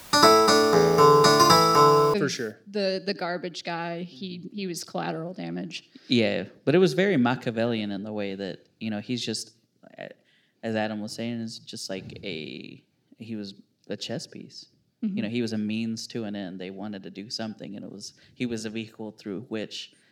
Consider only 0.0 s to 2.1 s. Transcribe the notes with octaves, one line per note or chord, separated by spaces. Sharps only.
D4
A2 E4
A2 D4
E2
D3
A2 D4
F4
E3 E4
D3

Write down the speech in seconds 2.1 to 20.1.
of For sure. the the garbage guy, he he was collateral damage. Yeah, but it was very Machiavellian in the way that you know he's just, as Adam was saying, is just like a he was a chess piece. You know, he was a means to an end. They wanted to do something, and it was he was a vehicle through which